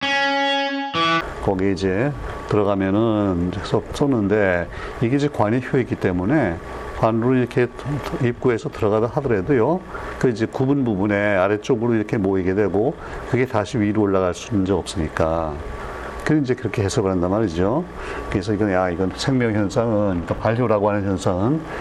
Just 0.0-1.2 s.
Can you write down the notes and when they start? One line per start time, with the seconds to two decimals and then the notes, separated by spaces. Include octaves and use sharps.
0.03 C#4
0.95 E3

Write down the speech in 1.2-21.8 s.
거기에 이제 들어가면은 쏟는데 이게 이제 관이 휘어있기 때문에 관으로 이렇게 입구에서 들어가다 하더라도요 그 이제 구분 부분에 아래쪽으로 이렇게 모이게 되고 그게 다시 위로 올라갈 수 있는 적 없으니까 그 이제 그렇게 해석을 한단 말이죠. 그래서 이건 야 이건 생명 현상은 그러니까 발효라고 하는 현상은